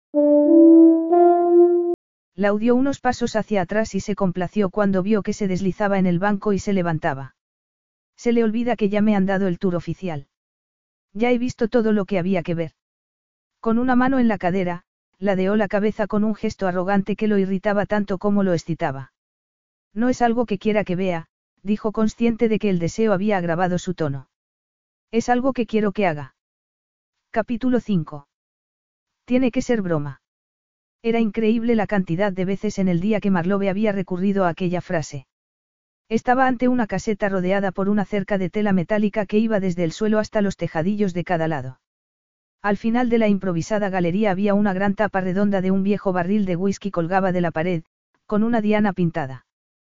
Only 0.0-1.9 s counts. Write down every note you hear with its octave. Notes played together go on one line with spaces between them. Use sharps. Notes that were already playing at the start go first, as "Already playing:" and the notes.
D4
E4
F4
F4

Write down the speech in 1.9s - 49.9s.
Lau dio unos pasos hacia atrás y se complació cuando vio que se deslizaba en el banco y se levantaba. Se le olvida que ya me han dado el tour oficial. Ya he visto todo lo que había que ver. Con una mano en la cadera, ladeó la cabeza con un gesto arrogante que lo irritaba tanto como lo excitaba. No es algo que quiera que vea, dijo consciente de que el deseo había agravado su tono. Es algo que quiero que haga. Capítulo 5. Tiene que ser broma. Era increíble la cantidad de veces en el día que Marlowe había recurrido a aquella frase. Estaba ante una caseta rodeada por una cerca de tela metálica que iba desde el suelo hasta los tejadillos de cada lado. Al final de la improvisada galería había una gran tapa redonda de un viejo barril de whisky colgaba de la pared, con una diana pintada.